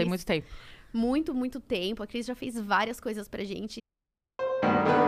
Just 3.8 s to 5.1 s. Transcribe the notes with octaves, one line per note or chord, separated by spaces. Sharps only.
C5
D2 G2 D#3 G3 B3
D3 D#3 B3 D4 B4